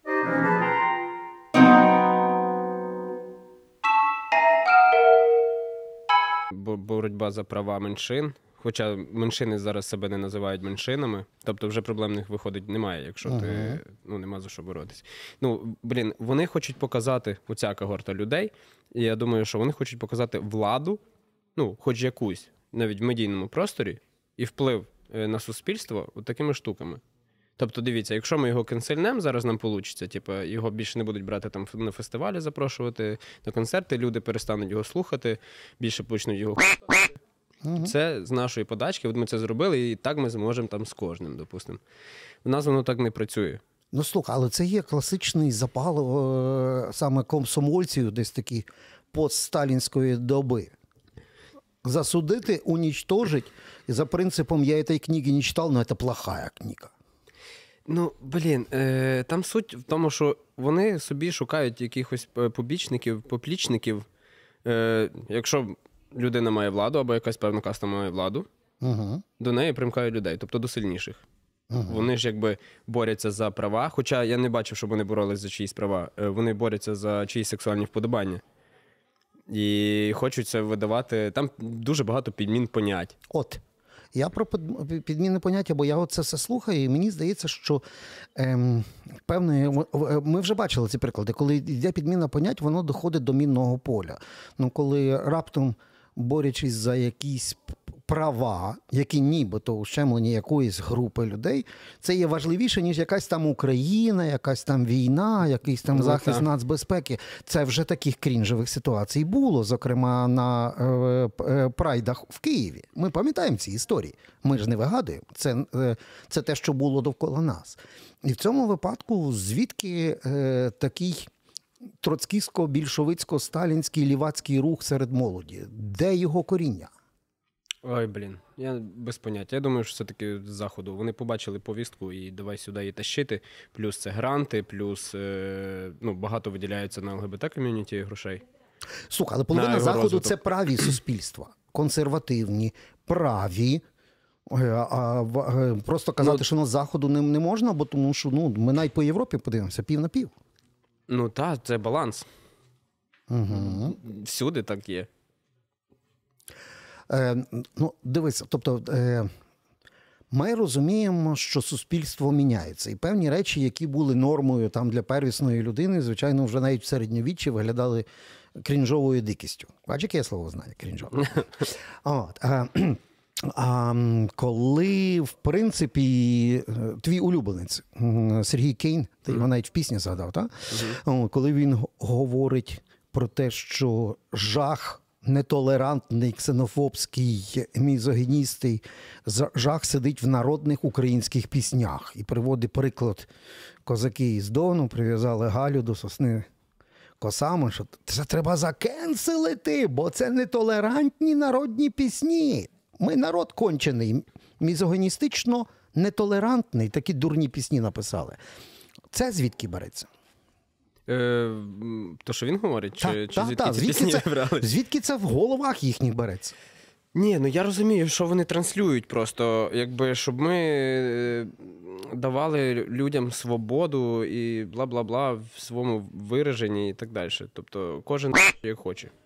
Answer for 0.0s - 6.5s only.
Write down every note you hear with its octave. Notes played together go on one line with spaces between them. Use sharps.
D#4 G4 C5 D5 D#5
B2 E3 F3 A#3 B3 C#4
G#4 B4 A5
F4 G5 A#5 C6
F#3 B3 C4 D#4
A5 C#6 E6 B6 E7
E5 G#5 A#5 A#6 C7 D#7
F#5 D#6 F6 D7 E7
A#4 E5 F#5
G#5 B5 E6 G#6 C#7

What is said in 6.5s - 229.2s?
боротьба за права меншин. Хоча меншини зараз себе не називають меншинами, тобто вже проблемних виходить немає, якщо ти ну нема за що боротись. Ну блін, вони хочуть показати оця когорта людей. І я думаю, що вони хочуть показати владу, ну, хоч якусь, навіть в медійному просторі, і вплив е, на суспільство от такими штуками. Тобто, дивіться, якщо ми його кенсельнем, зараз нам вийде, типу, його більше не будуть брати там на фестивалі, запрошувати на концерти, люди перестануть його слухати, більше почнуть його угу. Це з нашої подачки. От ми це зробили, і так ми зможемо там з кожним, допустимо. У нас воно так не працює. Ну, слухай, але це є класичний запал е, саме комсомольців, десь такі постсталінської доби. Засудити, унічтожить, і за принципом я цієї книги не читав, але це плохая книга. Ну, блін, е, там суть в тому, що вони собі шукають якихось е, побічників, поплічників. Е, Якщо людина має владу або якась певна каста має владу, угу. до неї примкають людей, тобто до сильніших. Угу. Вони ж якби борються за права. Хоча я не бачив, щоб вони боролись за чиїсь права. Вони борються за чиїсь сексуальні вподобання. І хочуть це видавати. Там дуже багато підмін понять. От. Я про підмінне поняття, бо я це все слухаю, і мені здається, що ем, певне, ми вже бачили ці приклади, коли йде підміна понять, воно доходить до мінного поля. Ну, коли раптом борючись за якісь права, які нібито ущемлені якоїсь групи людей, це є важливіше, ніж якась там Україна, якась там війна, якийсь там ну, захист нацбезпеки. Це вже таких крінжевих ситуацій було, зокрема на е, е, прайдах в Києві. Ми пам'ятаємо ці історії. Ми ж не вигадуємо. Це, е, Це те, що було довкола нас. І в цьому випадку звідки е, такий троцкістсько-більшовицько-сталінський лівацький рух серед молоді. Де його коріння? Ой, блін, я без поняття. Я думаю, що це таки з заходу. Вони побачили повістку і давай сюди її тащити. Плюс це гранти, плюс е, ну, багато виділяється на ЛГБТ ком'юніті грошей. Слухай, але половина заходу розвиток. це праві суспільства, консервативні, праві. Е, а, а, Просто казати, ну, що на заходу не, не можна, бо тому що ну, ми навіть по Європі подивимося пів на пів. Ну так, це баланс. Угу. Всюди так є. Е, ну, Дивися, тобто. Е, ми розуміємо, що суспільство міняється, і певні речі, які були нормою там для первісної людини, звичайно, вже навіть в середньовіччі виглядали крінжовою дикістю. Бач, яке слово знає крінжове. От, а, коли, в принципі, твій улюбленець Сергій Кейн, ти його навіть в пісні згадав, так? Коли він говорить про те, що жах нетолерантний, ксенофобський, мізогіністий жах сидить в народних українських піснях і приводить приклад козаки із Дону, прив'язали Галю до сосни косами, що це треба закенселити, бо це нетолерантні народні пісні. Ми народ кончений, мізогоністично нетолерантний, такі дурні пісні написали. Це звідки береться? Е, То, що він говорить, та, чи, чи та, звідки та, ці звідки пісні це, брали? Звідки це в головах їхніх береться? Ні, ну я розумію, що вони транслюють просто, якби щоб ми е, давали людям свободу і бла бла бла в своєму вираженні і так далі. Тобто кожен як хоче.